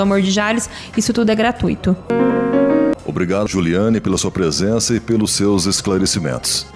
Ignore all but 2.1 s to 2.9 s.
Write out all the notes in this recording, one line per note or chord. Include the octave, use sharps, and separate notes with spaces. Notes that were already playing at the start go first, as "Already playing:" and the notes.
Already playing: C#3 F#3 A#3
C4
A#3
C4
C#4
D#4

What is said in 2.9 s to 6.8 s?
Obrigado, Juliane, pela sua presença e pelos seus esclarecimentos.